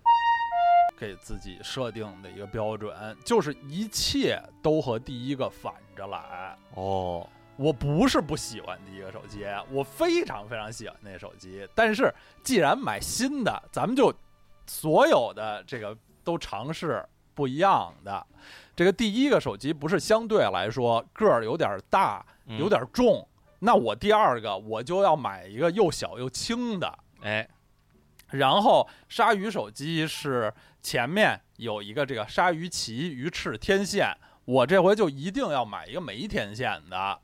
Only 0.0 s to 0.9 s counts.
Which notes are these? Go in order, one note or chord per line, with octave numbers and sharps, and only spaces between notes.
A#5
F5